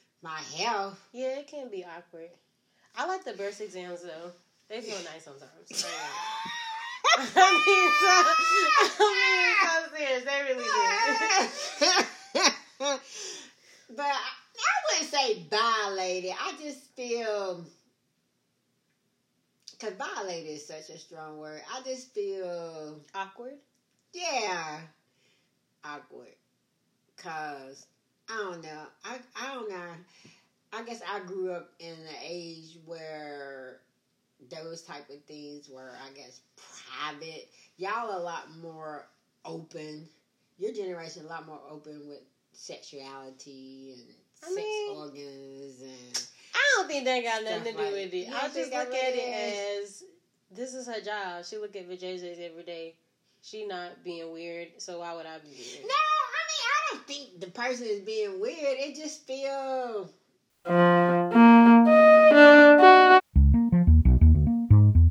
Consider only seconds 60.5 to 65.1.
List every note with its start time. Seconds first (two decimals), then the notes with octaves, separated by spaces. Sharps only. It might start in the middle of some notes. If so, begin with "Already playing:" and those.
60.68 F3
61.33 A#3
61.89 D#5
62.34 D4
62.80 F#4
63.36 C#2
63.54 A#3
63.72 F3
63.87 D#2
64.05 B1
64.21 D#2
64.35 D2
64.47 A#3
64.70 G#2
64.95 E2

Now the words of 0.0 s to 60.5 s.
my health. Yeah, it can be awkward. I like the birth exams though. They feel nice sometimes. I mean, so, I mean, so serious. They really do. but I, I wouldn't say violated. I just feel because violated is such a strong word. I just feel awkward. yeah awkward because I don't know. I I don't know. I guess I grew up in an age where those type of things were, I guess, private. Y'all a lot more open. Your generation a lot more open with sexuality and I sex mean- organs and I don't think that got nothing to do like- with it. I just look at it as this is her job. She look at vajayjays every day. She not being weird, so why would I be weird? No, I don't think the person is being weird. It just feel